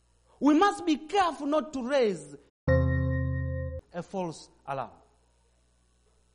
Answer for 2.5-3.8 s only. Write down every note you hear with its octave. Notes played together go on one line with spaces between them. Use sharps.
E2 C3 C5 A#6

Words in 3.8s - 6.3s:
a false alarm.